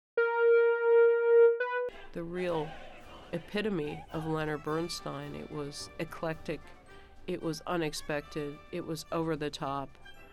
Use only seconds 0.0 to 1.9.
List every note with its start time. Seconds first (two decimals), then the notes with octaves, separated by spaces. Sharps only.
0.17 A#4
1.60 B4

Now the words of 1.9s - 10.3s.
the real epitome of Leonard Bernstein. It was eclectic, it was unexpected, it was over the top,